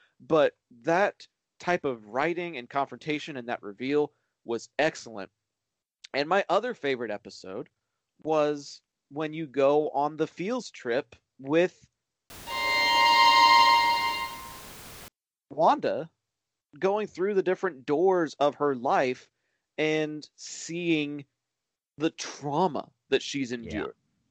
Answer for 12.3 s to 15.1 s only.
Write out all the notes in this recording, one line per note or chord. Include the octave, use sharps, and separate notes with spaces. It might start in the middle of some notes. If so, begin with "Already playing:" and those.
A#5 C6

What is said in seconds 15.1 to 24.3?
Wanda going through the different doors of her life and seeing the trauma that she's endured.